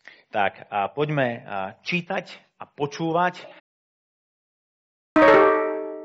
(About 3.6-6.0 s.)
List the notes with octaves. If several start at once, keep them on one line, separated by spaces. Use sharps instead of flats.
D#4
C#5
A4
G4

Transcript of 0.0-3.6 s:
Tak a poďme čítať a počúvať,